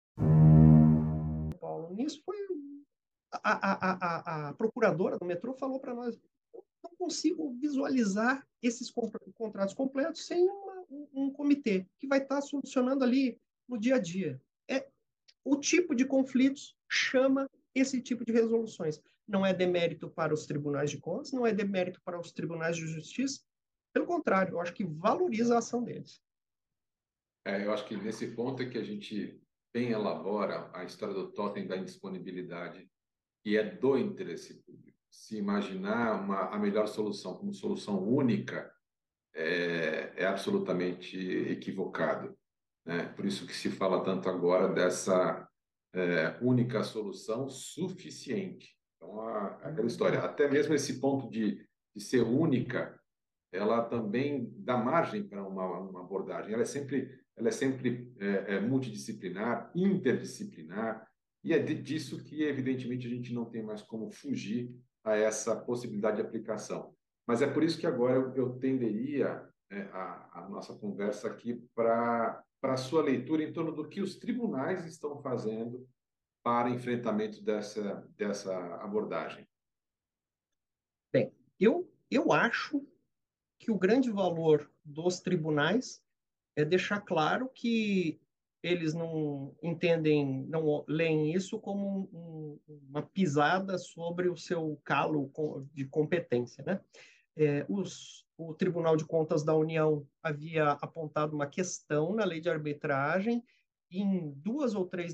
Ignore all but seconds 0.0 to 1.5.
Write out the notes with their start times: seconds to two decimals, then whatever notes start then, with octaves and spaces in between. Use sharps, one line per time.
0.19 D#2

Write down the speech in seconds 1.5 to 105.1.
Paulo nisso foi a, a, a, a procuradora do metrô falou para nós: não consigo visualizar esses contratos completos sem uma, um, um, comitê que vai estar tá solucionando ali no dia a dia. É o tipo de conflitos chama esse tipo de resoluções. Não é demérito para os tribunais de contas, não é demérito para os tribunais de justiça. Pelo contrário, eu acho que valoriza a ação deles. É, eu acho que nesse ponto é que a gente bem elabora a história do totem da indisponibilidade e é do interesse público. Se imaginar uma, a melhor solução como solução única é, é absolutamente equivocado. Né? Por isso que se fala tanto agora dessa é, única solução suficiente. Então, a, aquela história, até mesmo esse ponto de, de ser única, ela também dá margem para uma, uma abordagem. Ela é sempre, ela é sempre é, é multidisciplinar, interdisciplinar, e é disso que, evidentemente, a gente não tem mais como fugir a essa possibilidade de aplicação. Mas é por isso que agora eu, eu tenderia é, a, a, nossa conversa aqui para a sua leitura em torno do que os tribunais estão fazendo para enfrentamento dessa, dessa abordagem. Bem, eu, eu acho que o grande valor dos tribunais é deixar claro que eles não entendem, não leem isso como um, uma pisada sobre o seu calo de competência, né? É, os, o Tribunal de Contas da União havia apontado uma questão na lei de arbitragem em duas ou três